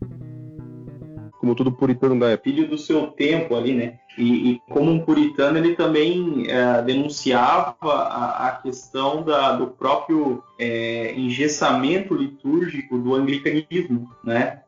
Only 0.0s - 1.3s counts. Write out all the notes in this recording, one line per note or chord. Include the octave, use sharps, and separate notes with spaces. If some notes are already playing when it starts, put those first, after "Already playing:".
B2 F#3
E3
D#3
B2
D3
D#3
A2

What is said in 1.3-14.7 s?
Como todo puritano da época. Filho do seu tempo ali, né? E, e como um puritano, ele também é, denunciava a, a questão da, do próprio é, engessamento litúrgico do anglicanismo, né?